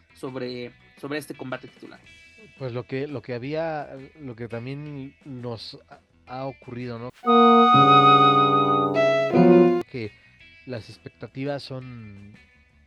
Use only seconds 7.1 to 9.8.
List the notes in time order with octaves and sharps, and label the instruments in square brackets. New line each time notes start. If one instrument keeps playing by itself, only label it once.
[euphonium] A#3 [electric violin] F#5 [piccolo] D#6
[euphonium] G2 [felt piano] C#3
[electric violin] E5
[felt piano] F3 B3 [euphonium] F#3 [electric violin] F4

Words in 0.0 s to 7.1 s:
sobre, sobre este combate titular? Pues lo que, lo que había, lo que también nos ha ocurrido, ¿no?